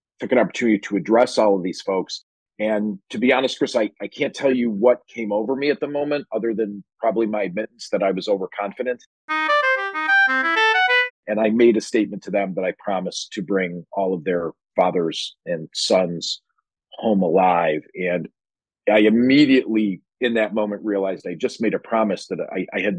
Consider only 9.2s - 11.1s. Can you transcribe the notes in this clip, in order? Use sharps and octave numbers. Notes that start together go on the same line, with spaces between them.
D#4
D5
C5
G4
D#4
G5
C4
E4
A4
F#5
B4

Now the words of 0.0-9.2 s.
took an opportunity to address all of these folks. And to be honest, Chris, I, I can't tell you what came over me at the moment, other than probably my admittance that I was overconfident.